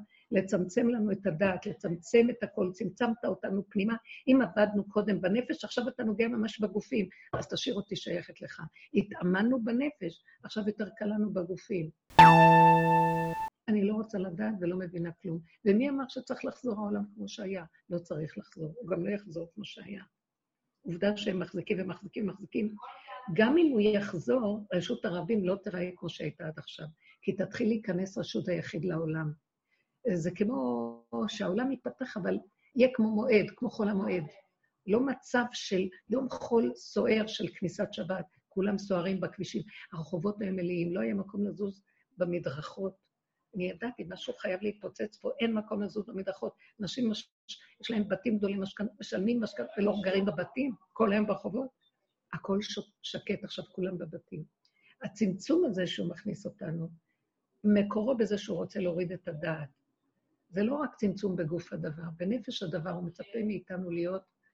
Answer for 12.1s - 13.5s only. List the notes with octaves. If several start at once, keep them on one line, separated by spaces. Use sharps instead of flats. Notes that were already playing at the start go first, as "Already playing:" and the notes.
E3 A5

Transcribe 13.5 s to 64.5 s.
אני לא רוצה לדעת ולא מבינה כלום. ומי אמר שצריך לחזור העולם כמו שהיה? לא צריך לחזור, הוא גם לא יחזור כמו שהיה. עובדה שהם מחזיקים ומחזיקים ומחזיקים. גם אם הוא יחזור, רשות הרבים לא תיראה כמו שהייתה עד עכשיו, כי תתחיל להיכנס רשות היחיד לעולם. זה כמו שהעולם יתפתח, אבל יהיה כמו מועד, כמו חול המועד. לא מצב של יום חול סוער של כניסת שבת, כולם סוערים בכבישים. הרחובות היו מלאים, לא היה מקום לזוז במדרכות. אני ידעתי, משהו חייב להתפוצץ פה, אין מקום לזוז במדרכות. אנשים, מש... יש להם בתים גדולים. משלמים משכנתה ולא גרים בבתים, כל היום ברחובות. הכל ש... שקט, עכשיו כולם בבתים. הצמצום הזה שהוא מכניס אותנו, מקורו בזה שהוא רוצה להוריד את הדעת. זה לא רק צמצום בגוף הדבר, בנפש הדבר הוא מצפה מאיתנו להיות